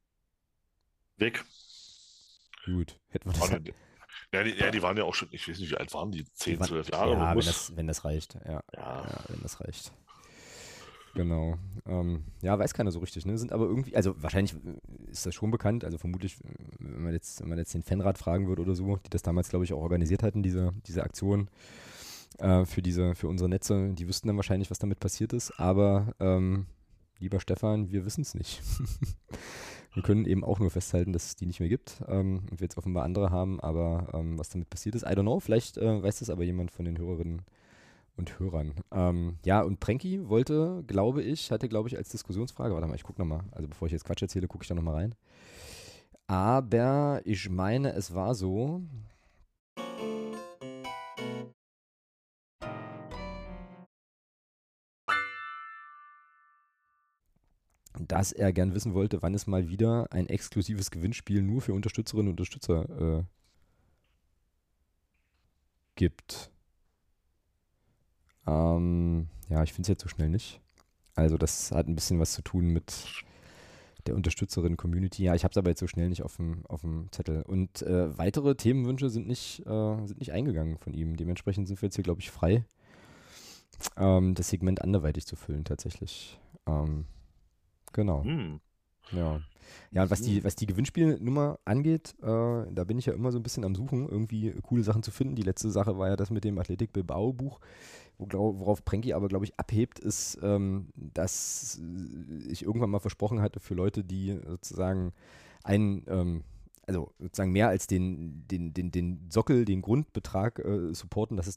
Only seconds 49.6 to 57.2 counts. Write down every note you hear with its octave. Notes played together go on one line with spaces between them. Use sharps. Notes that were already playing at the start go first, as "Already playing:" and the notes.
F3 A#3 C#4 F#4
D2 F3 A3
F4 C5
C3
B4 E5 F#5 G5
B2 A3 A#4 F#5
A2 C3 D#3 F3 E4 F4 D#5
E1 F#3 B4 D5 B5
F3 F#3
D6 E6 F#6 A6 C7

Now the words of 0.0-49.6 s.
Weg. Gut, hätten wir das. Die, ja, die, ja, die waren ja auch schon, ich weiß nicht, wie alt waren die? 10, waren- 12 Jahre? Ja, wenn das, wenn das reicht. Ja, ja. ja, wenn das reicht. Genau. Ähm, ja, weiß keiner so richtig, ne? Sind aber irgendwie, also wahrscheinlich ist das schon bekannt, also vermutlich, wenn man jetzt, wenn man jetzt den Fanrat fragen würde oder so, die das damals, glaube ich, auch organisiert hatten, diese, diese Aktion äh, für diese, für unsere Netze, die wüssten dann wahrscheinlich, was damit passiert ist, aber ähm, lieber Stefan, wir wissen es nicht. wir können eben auch nur festhalten, dass es die nicht mehr gibt ähm, und wir jetzt offenbar andere haben, aber ähm, was damit passiert ist, I don't know, vielleicht äh, weiß das aber jemand von den Hörerinnen und Hörern. Ähm, ja, und Prenki wollte, glaube ich, hatte, glaube ich, als Diskussionsfrage, warte mal, ich gucke nochmal, also bevor ich jetzt Quatsch erzähle, gucke ich da nochmal rein. Aber ich meine, es war so,